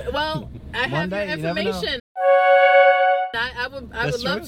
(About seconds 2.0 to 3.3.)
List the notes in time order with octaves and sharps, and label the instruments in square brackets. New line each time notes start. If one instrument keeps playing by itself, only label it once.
[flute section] C#5 [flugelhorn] F#5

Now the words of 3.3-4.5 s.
I, I would. I That's would love true.